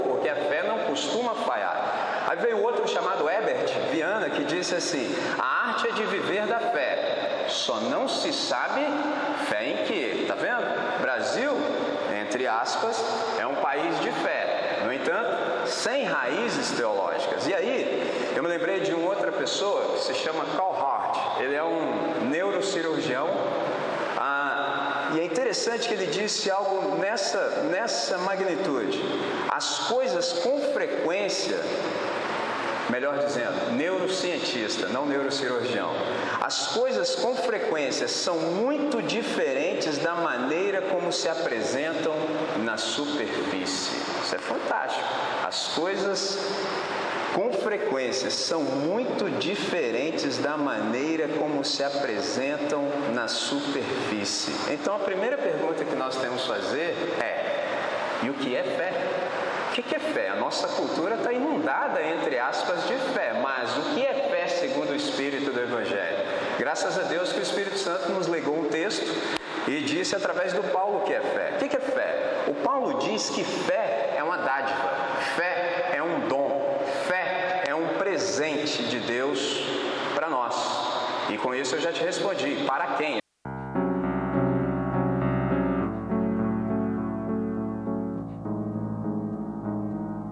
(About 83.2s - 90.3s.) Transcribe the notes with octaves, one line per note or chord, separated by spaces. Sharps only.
C2
C3 F#3 C#4
C2
C3 F#3 C#4
C2
C3 F#3 C#4
C2
C3 F#3 C#4
A2
F#3 A3 C#4
A2
F#3 A3 C#4
A2
F#3 A3 C#4
A2
F#3 A3 C#4
A1
A2 G#3 D#4
A1
A2 G#3 D#4
A1
A2 G#3 D#4
A1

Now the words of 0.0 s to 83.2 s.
porque a fé não costuma falhar. Aí veio outro chamado Ebert Viana que disse assim: A arte é de viver da fé, só não se sabe fé em que. Tá vendo? Brasil, entre aspas, é um país de fé. No entanto, sem raízes teológicas. E aí, eu me lembrei de uma outra pessoa que se chama Carl Hart. Ele é um neurocirurgião. Ah, e é interessante que ele disse algo nessa, nessa magnitude. As coisas com frequência melhor dizendo, neurocientista, não neurocirurgião. As coisas com frequência são muito diferentes da maneira como se apresentam na superfície. Isso é fantástico. As coisas com frequência são muito diferentes da maneira como se apresentam na superfície. Então a primeira pergunta que nós temos que fazer é: e o que é fé? O que é fé? A nossa cultura está inundada, entre aspas, de fé, mas o que é fé segundo o Espírito do Evangelho? Graças a Deus que o Espírito Santo nos legou um texto e disse através do Paulo que é fé. O que é fé? O Paulo diz que fé é uma dádiva, fé é um dom, fé é um presente de Deus para nós. E com isso eu já te respondi. Para quem?